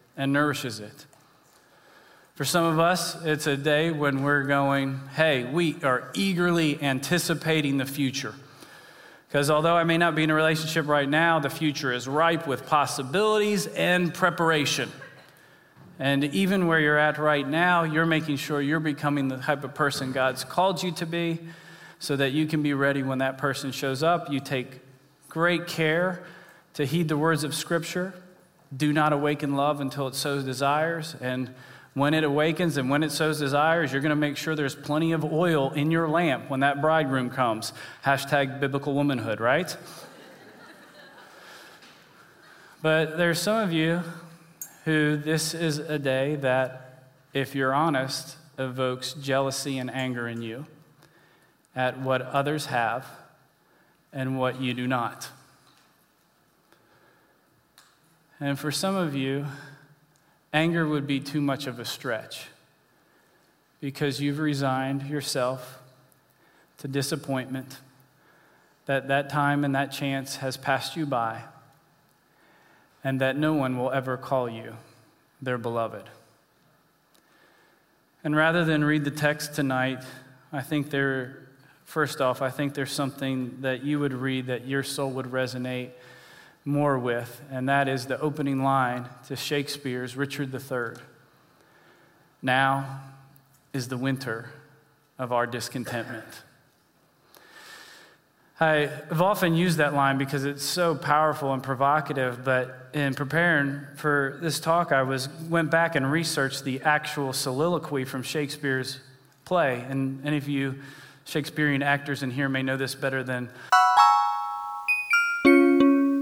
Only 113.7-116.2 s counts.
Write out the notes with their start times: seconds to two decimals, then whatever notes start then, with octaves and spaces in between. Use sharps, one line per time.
113.72 F#5 B5 C#6 E6 F#6
113.97 G#5 A#5 C#6 E6
114.88 D#7
115.10 F6 D7
115.45 C#4 F4 C#7
115.80 C#4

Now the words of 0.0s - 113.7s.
and nourishes it? For some of us, it's a day when we're going, hey, we are eagerly anticipating the future. Because although I may not be in a relationship right now, the future is ripe with possibilities and preparation. And even where you're at right now, you're making sure you're becoming the type of person God's called you to be so that you can be ready when that person shows up. You take great care to heed the words of Scripture. Do not awaken love until it sows desires. And when it awakens and when it sows desires, you're going to make sure there's plenty of oil in your lamp when that bridegroom comes. Hashtag biblical womanhood, right? but there's some of you who this is a day that, if you're honest, evokes jealousy and anger in you at what others have and what you do not. And for some of you, Anger would be too much of a stretch because you've resigned yourself to disappointment, that that time and that chance has passed you by, and that no one will ever call you their beloved. And rather than read the text tonight, I think there, first off, I think there's something that you would read that your soul would resonate more with, and that is the opening line to Shakespeare's Richard III. Now is the winter of our discontentment. I've often used that line because it's so powerful and provocative, but in preparing for this talk, I was, went back and researched the actual soliloquy from Shakespeare's play. And any of you Shakespearean actors in here may know this better than